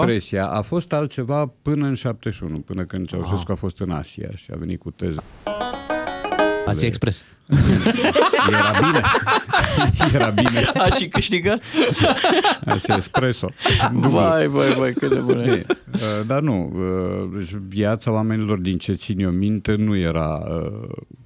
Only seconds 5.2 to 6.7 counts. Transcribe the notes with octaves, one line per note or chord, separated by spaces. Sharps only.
G#3
B3
C#4
B3 D#4
C#4 F#4
G#4
F#4
D#4 G#4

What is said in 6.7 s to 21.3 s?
Asia Express. Era bine. Era bine. A și câștigat? Asia Espresso. Vai, vai, vai, cât de bună este. Uh, dar nu, uh, deci viața oamenilor din ce țin eu minte nu era uh,